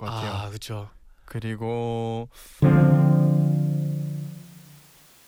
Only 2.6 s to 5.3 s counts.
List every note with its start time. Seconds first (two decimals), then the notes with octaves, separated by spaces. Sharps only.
2.62 D3 F3 C4